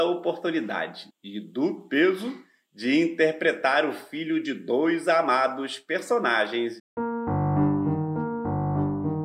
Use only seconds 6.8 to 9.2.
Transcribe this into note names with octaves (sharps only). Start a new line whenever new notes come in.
A#3
G1
G2
D#3
A#3
G1
G2
D#3